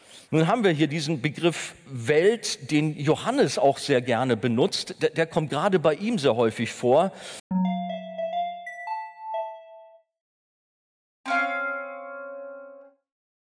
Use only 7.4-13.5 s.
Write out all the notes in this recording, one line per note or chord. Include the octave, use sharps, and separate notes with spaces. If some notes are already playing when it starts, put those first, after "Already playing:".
F#3
F5
E5
E5
F5
B6
A5
E5
C4 C#4 F5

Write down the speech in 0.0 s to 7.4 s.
Nun haben wir hier diesen Begriff Welt, den Johannes auch sehr gerne benutzt. Der, der kommt gerade bei ihm sehr häufig vor.